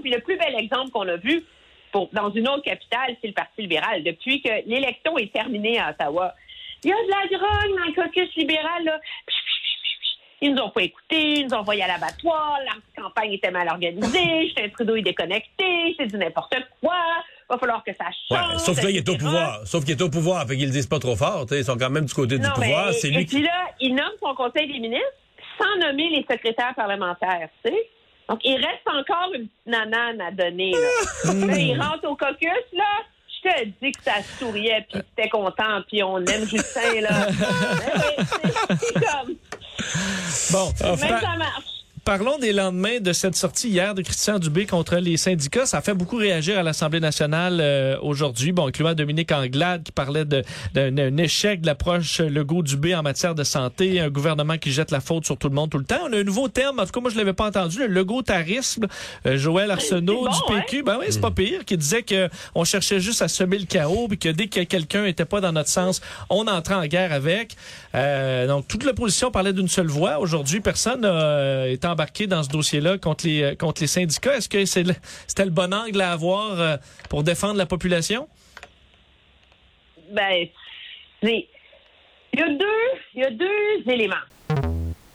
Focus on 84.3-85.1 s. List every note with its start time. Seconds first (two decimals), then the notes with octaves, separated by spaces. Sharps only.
84.50 D#3
84.56 C#3
84.63 E2